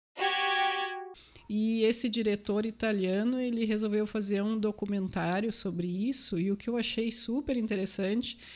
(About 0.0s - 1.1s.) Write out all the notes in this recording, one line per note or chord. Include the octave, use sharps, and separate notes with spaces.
F#4 G4 G#6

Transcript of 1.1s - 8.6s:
E esse diretor italiano ele resolveu fazer um documentário sobre isso. E o que eu achei super interessante